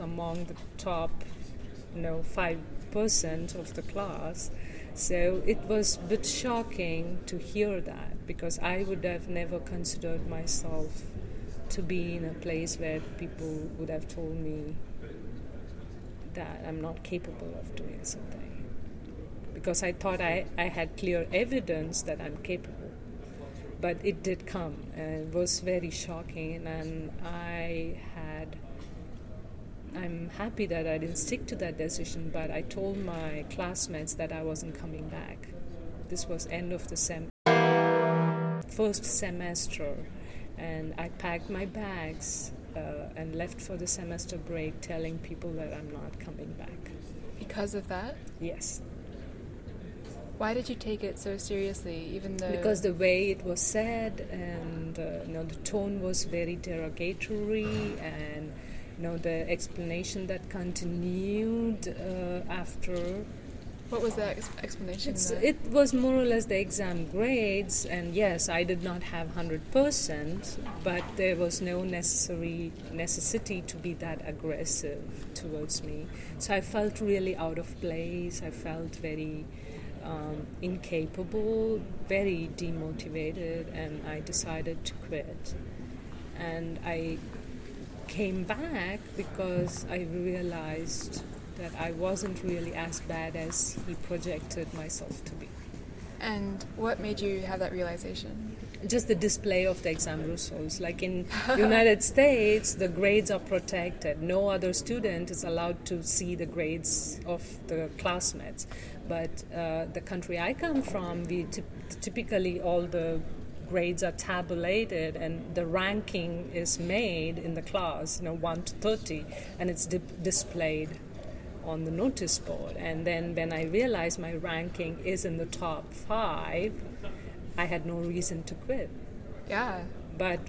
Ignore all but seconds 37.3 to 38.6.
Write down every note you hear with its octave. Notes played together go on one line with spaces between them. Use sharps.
E3 G3 A#3 B3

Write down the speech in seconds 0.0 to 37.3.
among the top, you know, 5% of the class. So it was a bit shocking to hear that because I would have never considered myself to be in a place where people would have told me that I'm not capable of doing something. Because I thought I, I had clear evidence that I'm capable. But it did come and it was very shocking and I had I'm happy that I didn't stick to that decision, but I told my classmates that I wasn't coming back. This was end of the sem-